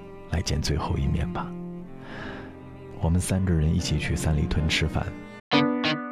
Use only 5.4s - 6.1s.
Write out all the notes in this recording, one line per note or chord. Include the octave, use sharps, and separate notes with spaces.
D3 B3 D4
D#3